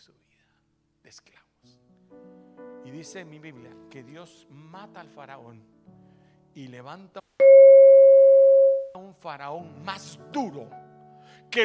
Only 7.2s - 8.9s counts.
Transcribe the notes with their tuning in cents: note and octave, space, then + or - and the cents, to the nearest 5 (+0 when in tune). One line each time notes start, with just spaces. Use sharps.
C#5 -35